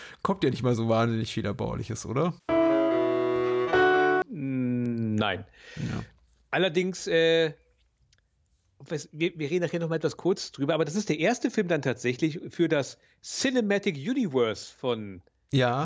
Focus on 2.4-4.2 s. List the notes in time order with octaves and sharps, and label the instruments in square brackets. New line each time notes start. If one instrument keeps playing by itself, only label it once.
[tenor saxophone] D3 [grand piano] E4
[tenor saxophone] C#3
B2
E3
[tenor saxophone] D3 [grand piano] F#4
[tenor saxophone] D3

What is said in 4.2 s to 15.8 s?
Mm, nein. Ja. Allerdings, äh, wir, wir, reden nachher noch mal etwas kurz drüber, aber das ist der erste Film dann tatsächlich für das Cinematic Universe von ja.